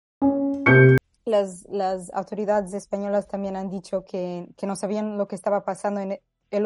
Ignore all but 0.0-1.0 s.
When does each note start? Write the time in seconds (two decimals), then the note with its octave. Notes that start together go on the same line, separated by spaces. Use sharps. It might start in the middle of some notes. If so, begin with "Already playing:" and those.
0.22 C#4
0.66 C3 G6 C#7